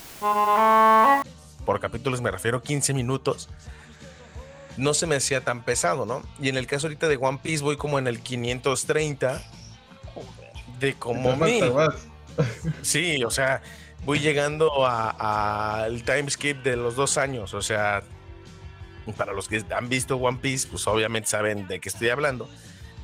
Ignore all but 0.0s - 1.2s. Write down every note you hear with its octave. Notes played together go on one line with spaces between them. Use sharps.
G#3
G#3
G#3
A3
C#4